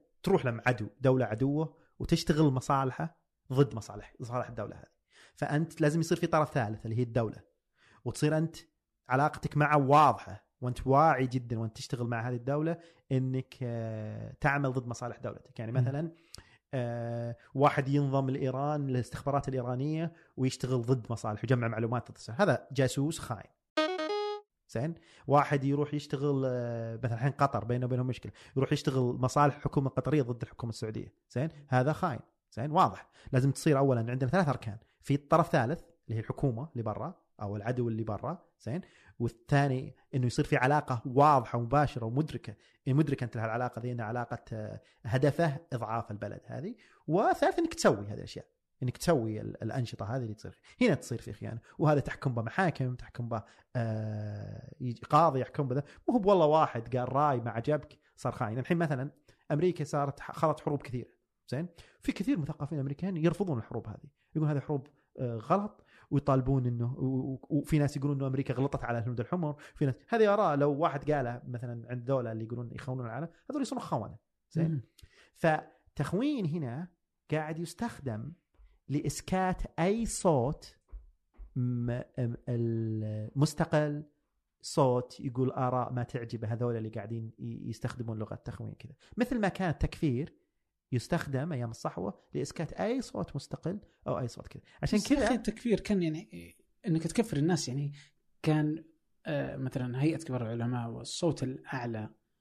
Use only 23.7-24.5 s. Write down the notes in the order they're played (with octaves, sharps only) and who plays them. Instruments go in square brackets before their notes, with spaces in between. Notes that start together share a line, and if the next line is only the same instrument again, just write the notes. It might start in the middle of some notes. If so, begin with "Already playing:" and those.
[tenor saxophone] D#4
F#4
D#4
G#4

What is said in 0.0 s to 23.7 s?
تروح لم عدو دولة عدوة وتشتغل مصالحة ضد مصالح مصالح الدولة هذه. فأنت لازم يصير في طرف ثالث اللي هي الدولة. وتصير أنت علاقتك معه واضحة. وانت واعي جدا وانت تشتغل مع هذه الدولة إنك آه، تعمل ضد مصالح دولتك. يعني مثلا آه، واحد ينضم لإيران للاستخبارات الإيرانية ويشتغل ضد مصالح يجمع معلومات ضد هذا جاسوس خاين